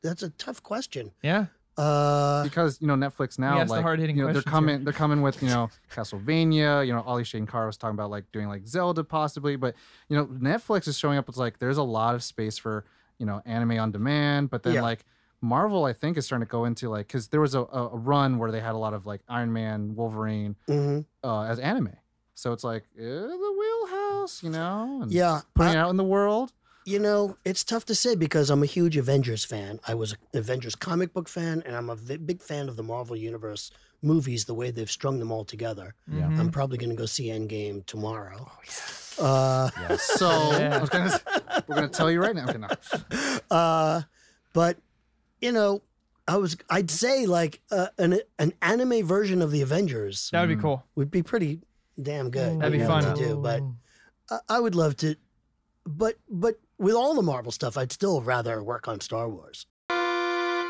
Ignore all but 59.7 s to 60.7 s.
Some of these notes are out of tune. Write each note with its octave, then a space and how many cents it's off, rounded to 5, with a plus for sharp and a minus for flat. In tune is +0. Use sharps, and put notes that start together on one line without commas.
F4 +0 B4 +0 D6 +0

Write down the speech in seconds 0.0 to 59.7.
That's a tough question. Yeah. Uh, because you know Netflix now, asked the like hard-hitting you know, they're questions coming, they're coming with you know Castlevania. You know, Adi Shankar was talking about like doing like Zelda possibly, but you know Netflix is showing up It's like there's a lot of space for you know anime on demand, but then Yeah. like Marvel, I think is starting to go into like because there was a, a a run where they had a lot of like Iron Man, Wolverine mhm. uh, as anime, so it's like eh, the wheelhouse, you know, and Yeah. putting I- it out in the world. You know, it's tough to say because I'm a huge Avengers fan. I was an Avengers comic book fan, and I'm a v- big fan of the Marvel Universe movies, the way they've strung them all together. Yeah. Mhm. I'm probably going to go see Endgame tomorrow. uh, So I was gonna, we're gonna tell you right now. Okay, no. uh, but you know, I was I'd say like uh, an an anime version of the Avengers That would be cool. would be pretty damn good. That'd be you know, fun. to do. But I, I would love to. But but with all the Marvel stuff, I'd still rather work on Star Wars.